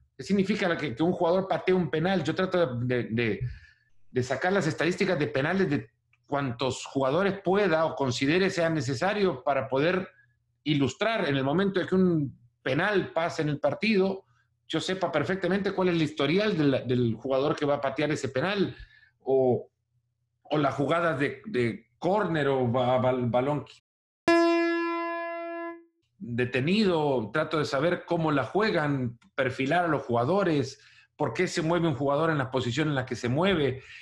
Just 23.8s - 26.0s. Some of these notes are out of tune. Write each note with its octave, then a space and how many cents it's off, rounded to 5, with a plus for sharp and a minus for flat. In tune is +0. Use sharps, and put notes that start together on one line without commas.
E4 +40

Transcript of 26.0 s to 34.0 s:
detenido, trato de saber cómo la juegan, perfilar a los jugadores, por qué se mueve un jugador en la posición en la que se mueve.